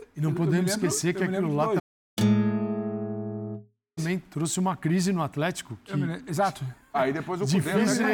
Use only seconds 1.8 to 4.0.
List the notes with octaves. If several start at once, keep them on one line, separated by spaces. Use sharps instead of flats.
A2 G#3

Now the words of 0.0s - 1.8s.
E não eu- eu podemos lembro- esquecer que eu aquilo lá dois.